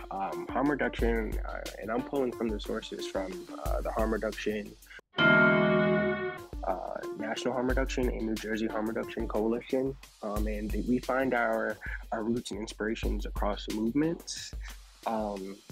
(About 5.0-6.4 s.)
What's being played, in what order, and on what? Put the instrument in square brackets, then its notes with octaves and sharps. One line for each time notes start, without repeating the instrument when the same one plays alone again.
[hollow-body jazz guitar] E2 D3 E4 [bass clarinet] G#3 [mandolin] A#3 [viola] F#4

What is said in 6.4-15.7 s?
uh, National Harm Reduction and New Jersey Harm Reduction Coalition. Um, and we find our, our roots and inspirations across movements um,